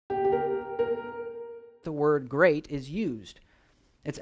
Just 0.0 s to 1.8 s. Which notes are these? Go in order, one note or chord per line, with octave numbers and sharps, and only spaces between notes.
G4
G4
A#4
A#4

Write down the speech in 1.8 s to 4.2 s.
the word great is used. It's